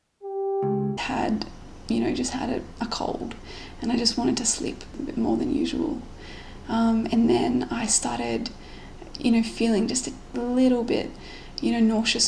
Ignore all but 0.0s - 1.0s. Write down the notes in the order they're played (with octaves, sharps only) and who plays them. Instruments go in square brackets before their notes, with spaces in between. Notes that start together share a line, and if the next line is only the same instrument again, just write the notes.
[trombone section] G4
[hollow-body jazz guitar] C#2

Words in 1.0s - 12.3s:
had, you know, just had a, a cold and I just wanted to sleep a bit more than usual. Um, and then I started, you know, feeling just a little bit, you know, nauseous